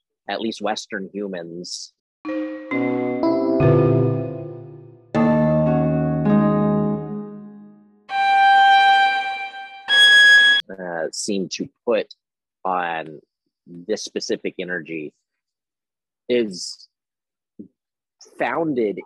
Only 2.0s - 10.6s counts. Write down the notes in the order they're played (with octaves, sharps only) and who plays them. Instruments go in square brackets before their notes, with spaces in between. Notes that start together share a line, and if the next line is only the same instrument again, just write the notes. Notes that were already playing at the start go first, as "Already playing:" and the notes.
[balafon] D#4 C5
[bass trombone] B2 [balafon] C#4
[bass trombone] C3 [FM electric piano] E4
[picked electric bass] A#2 D3 [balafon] F4 B4
[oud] D#2 [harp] A4
[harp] C#4 F#4
G#3 D#4
[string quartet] G5
G#6